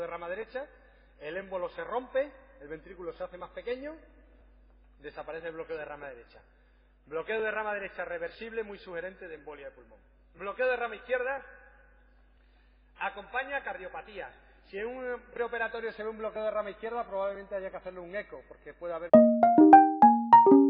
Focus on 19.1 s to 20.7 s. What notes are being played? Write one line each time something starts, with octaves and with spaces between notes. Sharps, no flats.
A#3 D#5
F5
D#4 G4
G5
A#3 G#5
A#5
C#4 G4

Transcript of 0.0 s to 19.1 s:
de rama derecha, el émbolo se rompe, el ventrículo se hace más pequeño, desaparece el bloqueo de rama derecha. Bloqueo de rama derecha reversible, muy sugerente de embolia de pulmón. Bloqueo de rama izquierda acompaña cardiopatía. Si en un preoperatorio se ve un bloqueo de rama izquierda, probablemente haya que hacerle un eco, porque puede haber